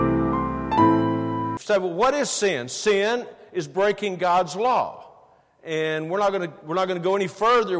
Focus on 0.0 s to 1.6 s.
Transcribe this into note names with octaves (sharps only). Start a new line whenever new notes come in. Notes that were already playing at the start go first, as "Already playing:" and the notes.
Already playing: C2 C3 E3 A3 C4 D6
C6
A5
A2 E3 A3 C4 B5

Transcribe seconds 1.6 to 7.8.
you say, well, what is sin? Sin is breaking God's law. And we're not going to, we're not going to go any further